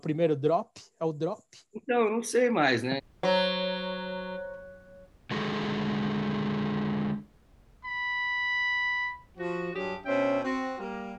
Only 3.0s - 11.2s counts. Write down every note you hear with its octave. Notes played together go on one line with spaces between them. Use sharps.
F#3 C5 C#5 A#5
D3 D#3 G#3 F#4 G#4 A4
B5
F3 F#4
G2 F#3 D4 G4 G#4
B2 C#4 D4 C5 E5 G5
C4 F#4
G3 A#3